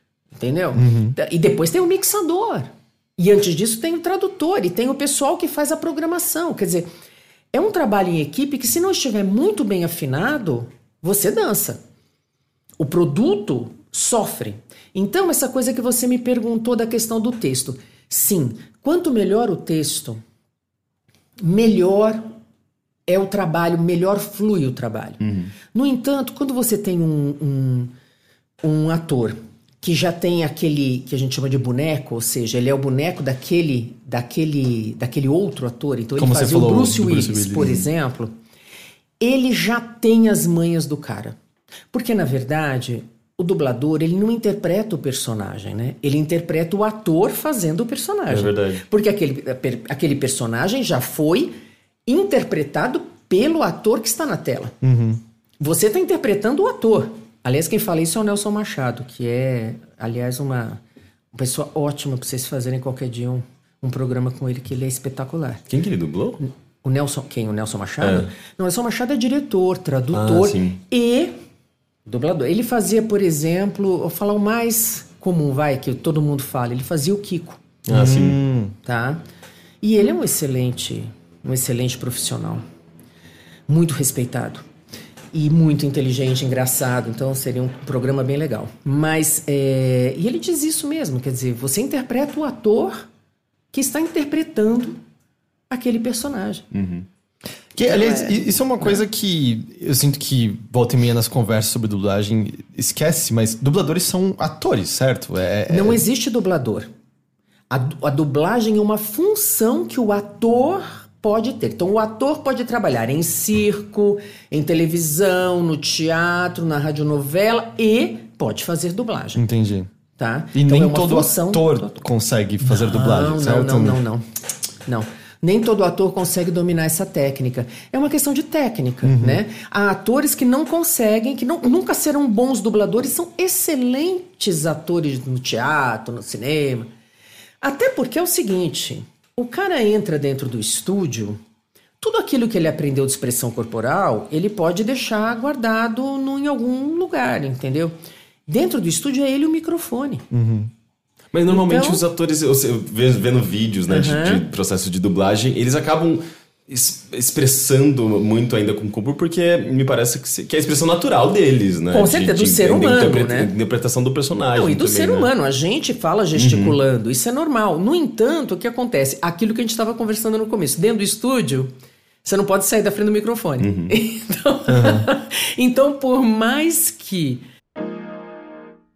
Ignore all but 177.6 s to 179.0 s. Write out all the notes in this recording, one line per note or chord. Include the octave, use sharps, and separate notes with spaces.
F3 G#3 A#3 D#4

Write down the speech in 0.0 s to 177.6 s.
entendeu? E depois tem o mixador. E antes disso tem o tradutor e tem o pessoal que faz a programação. Quer dizer, é um trabalho em equipe que, se não estiver muito bem afinado, você dança. O produto sofre. Então, essa coisa que você me perguntou da questão do texto. Sim, quanto melhor o texto, melhor é o trabalho, melhor flui o trabalho. No entanto, quando você tem um, um, um ator que já tem aquele que a gente chama de boneco, ou seja, ele é o boneco daquele daquele daquele outro ator. Então Como ele fazia o Bruce Willis, Bruce Willis, por né? exemplo. Ele já tem as manhas do cara. Porque na verdade, o dublador, ele não interpreta o personagem, né? Ele interpreta o ator fazendo o personagem. É verdade. Porque aquele, aquele personagem já foi interpretado pelo ator que está na tela. Você está interpretando o ator. Aliás, quem fala isso é o Nelson Machado, que é, aliás, uma, uma pessoa ótima para vocês fazerem qualquer dia um, um programa com ele, que ele é espetacular. Quem que ele dublou? O Nelson, quem? O Nelson Machado? É. Não, o Nelson Machado é diretor, tradutor Ah, e dublador. Ele fazia, por exemplo, vou falar o mais comum, vai, que todo mundo fala, ele fazia o Kiko, Ah, sim. Hum, tá? E ele é um excelente, um excelente profissional. Muito respeitado. E muito inteligente, engraçado. Então seria um programa bem legal. Mas, é, e ele diz isso mesmo, quer dizer, você interpreta o ator que está interpretando aquele personagem. Que, aliás, i- isso é uma coisa que eu sinto que volta e meia nas conversas sobre dublagem esquece, mas dubladores são atores, certo? É, é- Não existe dublador. A, a dublagem é uma função que o ator pode ter. Então, o ator pode trabalhar em circo, em televisão, no teatro, na radionovela e pode fazer dublagem, Entendi. tá? E Então, nem é todo ator do consegue fazer dublagem, não, certo? Não, não, não, não. Não. Nem todo ator consegue dominar essa técnica. É uma questão de técnica, né? Há atores que não conseguem, que não- nunca serão bons dubladores, são excelentes atores no teatro, no cinema. Até porque é o seguinte: o cara entra dentro do estúdio, tudo aquilo que ele aprendeu de expressão corporal, ele pode deixar guardado no- em algum lugar, entendeu? Dentro do estúdio é ele o microfone. Mas normalmente Então- os atores, eu, eu ve- vendo vídeos né, de- Aham. de, processo de dublagem, eles acabam es- expressando muito ainda com o corpo, porque me parece que, que é a expressão natural deles, né? Com De- certeza, do de- ser humano, interpreta- né? Interpretação do personagem. Não, e do também, ser né? humano, a gente fala gesticulando, isso é normal. No entanto, o que acontece? Aquilo que a gente estava conversando no começo, dentro do estúdio, você não pode sair da frente do microfone. Então, então, por mais que